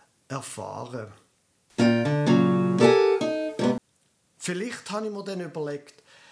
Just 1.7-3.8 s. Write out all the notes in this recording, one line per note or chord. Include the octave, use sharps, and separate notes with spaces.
A#2 F4 C5 G5
D3
A#2 C#3 F#3
G4 A4 A#4 C#5 F#5 G#5
D#4
G#2 C3 B3